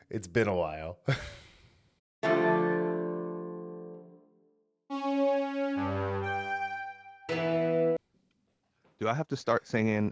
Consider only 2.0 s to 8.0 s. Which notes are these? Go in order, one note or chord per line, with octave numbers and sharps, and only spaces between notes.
D3 F3 G3 A3
C#4
G2
G5
E3 B3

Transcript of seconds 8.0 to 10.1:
Do I have to start singing?